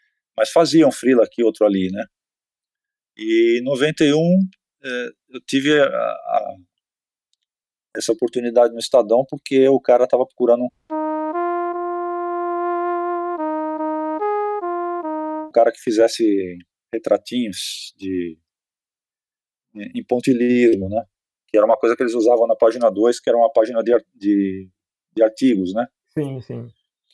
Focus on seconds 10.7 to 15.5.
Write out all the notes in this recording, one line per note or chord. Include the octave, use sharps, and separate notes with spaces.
D#4
F4
F4
D#4
D#4
G#4
F4
D#4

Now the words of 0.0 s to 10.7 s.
Mas faziam freela aqui, outro ali, né? E em 91 é, eu tive a, a, essa oportunidade no Estadão porque o cara estava procurando um